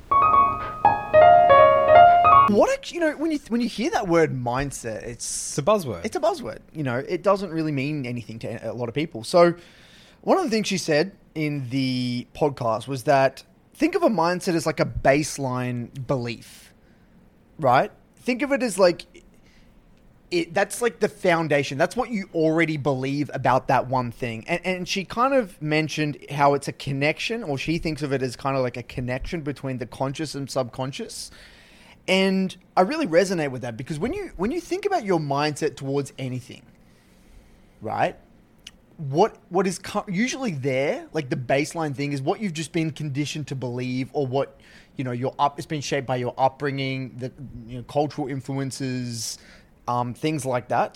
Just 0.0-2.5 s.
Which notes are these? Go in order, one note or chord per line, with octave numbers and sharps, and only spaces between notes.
C#6
D#6
C#6
G#5
D#5
F5
C#5
D#5
D#5
F5
D#6
C#6